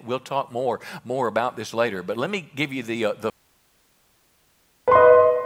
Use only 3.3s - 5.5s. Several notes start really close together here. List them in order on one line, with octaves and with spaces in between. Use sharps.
B4 C6 D#5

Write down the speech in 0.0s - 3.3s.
We'll talk more more about this later, but let me give you the uh, the